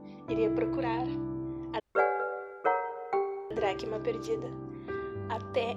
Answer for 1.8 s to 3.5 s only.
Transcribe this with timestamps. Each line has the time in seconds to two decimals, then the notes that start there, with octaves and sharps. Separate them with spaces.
1.95 G4 B4 C#5 D5 F#5 G#5
2.20 B4
2.64 G#4 A#4 C#5 F#5 A#5
3.13 G4 G5